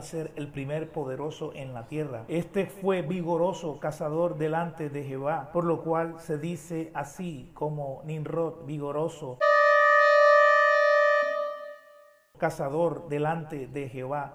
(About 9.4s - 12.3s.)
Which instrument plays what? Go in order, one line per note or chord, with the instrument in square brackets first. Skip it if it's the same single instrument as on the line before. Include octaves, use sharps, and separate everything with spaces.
[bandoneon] D5 D#5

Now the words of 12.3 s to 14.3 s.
cazador delante de Jehová.